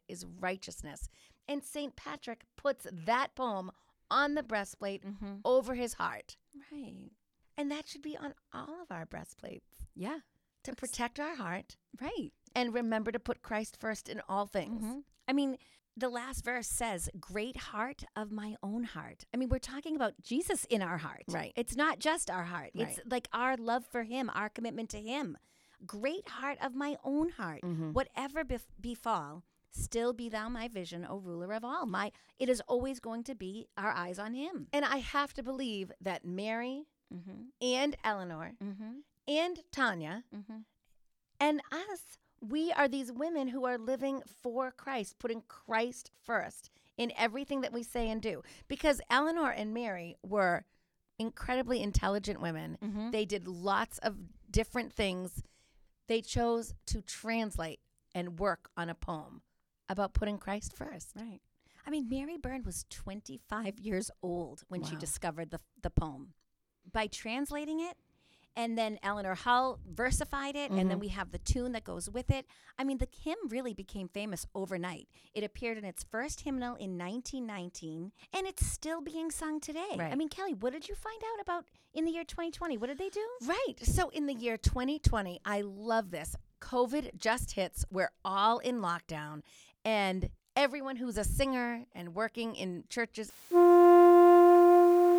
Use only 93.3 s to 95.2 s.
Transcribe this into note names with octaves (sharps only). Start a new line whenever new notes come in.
F4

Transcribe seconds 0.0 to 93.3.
is righteousness. And St. Patrick puts that poem on the breastplate mm-hmm. over his heart. Right. And that should be on all of our breastplates Yeah. to protect our heart Right. and remember to put Christ first in all things. Mm-hmm. I mean, the last verse says, Great heart of my own heart. I mean, we're talking about Jesus in our heart. Right. It's not just our heart, right. it's like our love for Him, our commitment to Him. Great heart of my own heart. Mm-hmm. Whatever bef- befall, still be thou my vision, O ruler of all. My it is always going to be our eyes on him. And I have to believe that Mary mm-hmm. and Eleanor mm-hmm. and Tanya mm-hmm. and us, we are these women who are living for Christ, putting Christ first in everything that we say and do. Because Eleanor and Mary were incredibly intelligent women. They did lots of different things. They chose to translate and work on a poem about putting Christ first. Right. I mean, Mary Byrne was 25 years old when she discovered the, the poem. By translating it, and then Eleanor Hull versified it, and then mm-hmm. we have the tune that goes with it. I mean, the hymn really became famous overnight. It appeared in its first hymnal in 1919, and it's still being sung today. I mean, Kelly, what did you find out about in the year 2020? What did they do? Right. So in the year 2020, I love this. COVID just hits. We're all in lockdown, and everyone who's a singer and working in churches